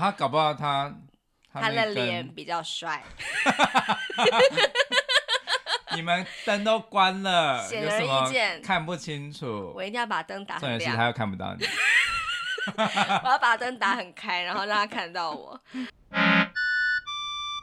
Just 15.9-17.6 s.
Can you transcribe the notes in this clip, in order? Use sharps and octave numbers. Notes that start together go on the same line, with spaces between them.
F3 F#3 G#3 C#4
F#6 A6
D6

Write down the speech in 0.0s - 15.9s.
他搞不好他他，他的脸比较帅。你们灯都关了，显而易见，看不清楚。我一定要把灯打很亮，他又看不到你。我要把灯打很开，然后让他看到我。